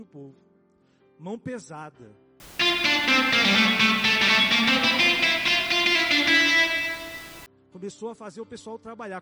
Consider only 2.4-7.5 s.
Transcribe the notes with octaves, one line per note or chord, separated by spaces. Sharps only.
F4
D4
C4
A#3
G3
A3
A3
A3
G3
A3
A#3
C4
E4
F4
E4
F4
F4
F4
E4
D4
E4